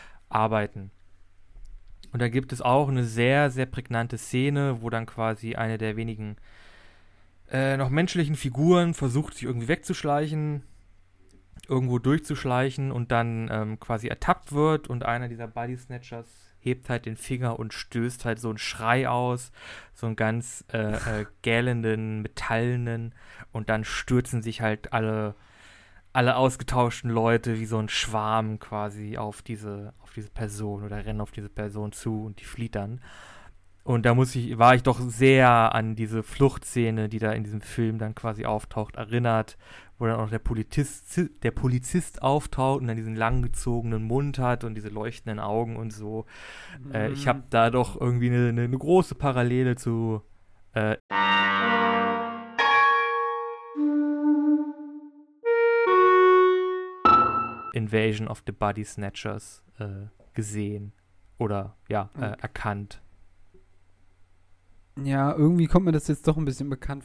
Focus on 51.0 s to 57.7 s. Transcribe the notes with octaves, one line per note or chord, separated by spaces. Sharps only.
G2 A#5
A#3
A#4 G#5 C#6
D4
A#4
F#4
E6